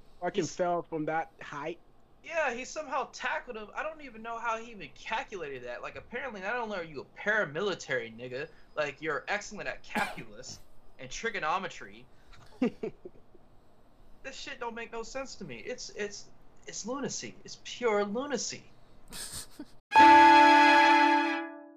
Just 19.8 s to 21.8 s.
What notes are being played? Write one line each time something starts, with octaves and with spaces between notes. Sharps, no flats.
D4 E4 G#5 A5